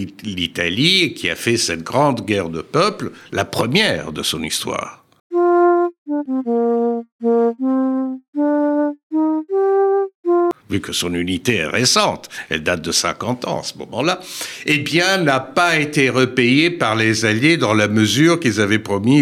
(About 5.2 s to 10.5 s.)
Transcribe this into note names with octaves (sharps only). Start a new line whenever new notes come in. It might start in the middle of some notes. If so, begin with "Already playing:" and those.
F4
D4
C4
A#3
A#3
C4
D4
D#4
G4
F4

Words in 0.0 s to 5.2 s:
l'Italie, qui a fait cette grande guerre de peuple, la première de son histoire,